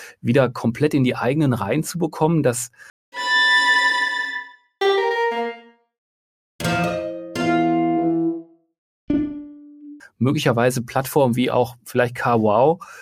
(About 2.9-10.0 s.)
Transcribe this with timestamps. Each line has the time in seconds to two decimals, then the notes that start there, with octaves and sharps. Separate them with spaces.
3.15 B5 A6
4.81 G4
4.98 A#4
5.11 A#4
5.31 A#3
6.60 E2 F3
6.84 D#5
7.36 E2 F4
7.97 E3
9.10 D4